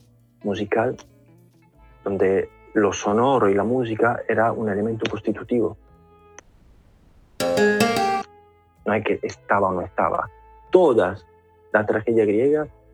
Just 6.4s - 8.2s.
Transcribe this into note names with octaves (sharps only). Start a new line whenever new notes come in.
F2
G#3
A#3
G4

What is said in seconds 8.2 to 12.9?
No hay que estaba o no estaba. Todas las tragedias griegas